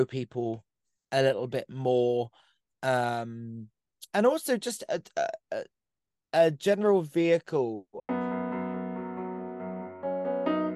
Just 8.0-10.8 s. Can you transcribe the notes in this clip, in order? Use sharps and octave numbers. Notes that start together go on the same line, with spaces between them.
F#2 B3
F#2
F#2
F#2
F#3
F#3
F#2
F#2
F#2
F#2 C#4
B3 C#4
F#2 D#4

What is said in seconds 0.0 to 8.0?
people a little bit more um and also just a, a, a- a general vehicle